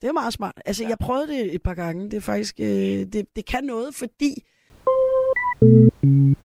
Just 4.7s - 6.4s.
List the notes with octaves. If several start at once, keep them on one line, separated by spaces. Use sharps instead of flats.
C5
B5
B2 A3
C#3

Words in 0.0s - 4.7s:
Det er meget smart. Altså, ja. jeg prøvede det et par gange. Det er faktisk, øh, det, det kan noget, fordi